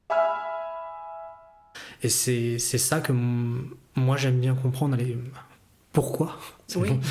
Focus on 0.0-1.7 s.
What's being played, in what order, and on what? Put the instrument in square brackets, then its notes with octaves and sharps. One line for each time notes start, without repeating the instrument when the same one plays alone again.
[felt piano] E5 G#5 B5 E6 F6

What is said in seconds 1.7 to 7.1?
Et c'est ça que moi j'aime bien comprendre. Allez, pourquoi? C'est